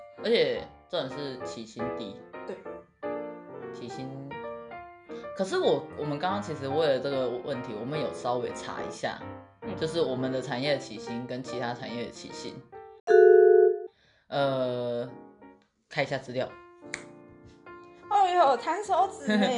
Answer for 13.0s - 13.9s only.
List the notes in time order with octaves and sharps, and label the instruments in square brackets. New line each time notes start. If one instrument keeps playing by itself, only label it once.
[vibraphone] F#4 G#4 A4 F5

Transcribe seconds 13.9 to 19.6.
呃，看一下资料。哦呦，弹手指呢！